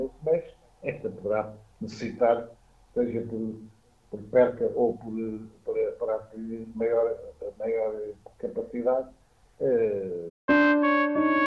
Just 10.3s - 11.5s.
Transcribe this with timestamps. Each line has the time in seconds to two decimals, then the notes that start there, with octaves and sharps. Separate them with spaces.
10.49 D4 C5
10.83 C#5
11.15 D#4 C#5